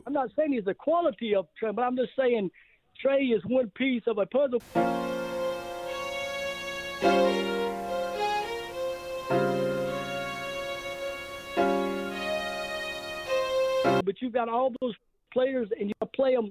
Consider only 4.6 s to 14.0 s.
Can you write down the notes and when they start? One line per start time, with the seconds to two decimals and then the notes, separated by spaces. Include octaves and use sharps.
4.75 F3 A#3 C#4 F4 C5
5.89 C#5
7.02 G3 C#4 F4 C5
7.31 A#4
7.88 C5
8.16 G#4
8.45 A#4
8.73 C5
9.30 C#3 G3 C4 F4
9.87 C#5
11.00 C#5
11.57 G3 C#4 F4
12.14 D#5
13.27 C5
13.84 C3 G3 C#4 F4